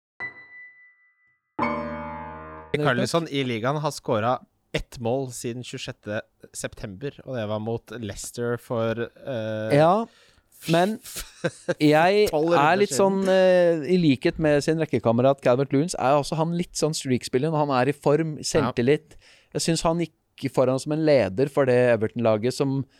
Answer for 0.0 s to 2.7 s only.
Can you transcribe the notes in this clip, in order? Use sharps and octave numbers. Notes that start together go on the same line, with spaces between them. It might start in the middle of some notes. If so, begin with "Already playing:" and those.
B6
D#2 B3 D5 C6 C#7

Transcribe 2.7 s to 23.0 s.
Rikarlison i ligaen har skåra ett mål siden 26. september, og det var mot Leicester for uh, Ja, men jeg er litt sånn uh, I likhet med sin rekkekamerat Calvert Loons er også han litt sånn streak-spiller. når Han er i form, selvtillit. Jeg syns han gikk foran som en leder for det Everton-laget som